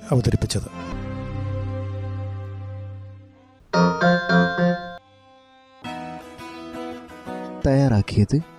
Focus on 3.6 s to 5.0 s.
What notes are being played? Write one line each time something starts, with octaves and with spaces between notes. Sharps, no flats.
F2 A#4 D#5
F3 C5 F5
F2 C5 F5
F3